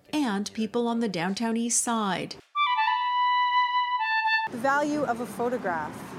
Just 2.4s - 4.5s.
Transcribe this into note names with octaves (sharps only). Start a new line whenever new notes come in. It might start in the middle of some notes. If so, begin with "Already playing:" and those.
D6
B5
A5
B5
A5
A5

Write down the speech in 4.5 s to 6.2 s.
The value of a photograph.